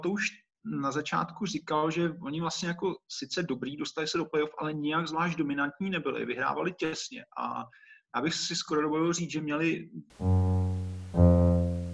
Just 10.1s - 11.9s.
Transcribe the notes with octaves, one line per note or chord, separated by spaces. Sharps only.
F#2
F2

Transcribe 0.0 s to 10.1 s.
to už na začátku říkal, že oni vlastně jako sice dobrý, dostali se do playoff, ale nijak zvlášť dominantní nebyli, vyhrávali těsně a já bych si skoro dovolil říct, že měli